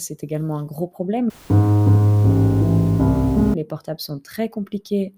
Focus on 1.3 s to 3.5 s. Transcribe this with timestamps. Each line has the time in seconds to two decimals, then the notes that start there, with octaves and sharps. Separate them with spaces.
1.50 G#2
1.87 G#2
2.24 A1
2.61 E3
2.99 C2
3.36 G#3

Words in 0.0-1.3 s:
c'est également un gros problème.